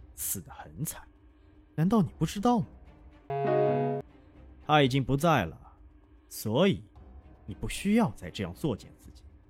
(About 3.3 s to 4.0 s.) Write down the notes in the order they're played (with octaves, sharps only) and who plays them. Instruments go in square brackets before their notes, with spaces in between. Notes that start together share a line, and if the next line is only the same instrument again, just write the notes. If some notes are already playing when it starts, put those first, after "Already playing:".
Already playing: [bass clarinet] C#3
[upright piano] G#3 D#4 F#4
B2